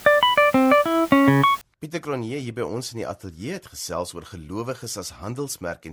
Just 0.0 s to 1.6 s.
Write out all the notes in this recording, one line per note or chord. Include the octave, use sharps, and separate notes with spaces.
D5
B5
D5
C4
D5
E4
C#4
C#3
C#6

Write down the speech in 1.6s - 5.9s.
Pieter Kronier hier by ons in die ateljee het gesels oor gelowiges as handelsmerk en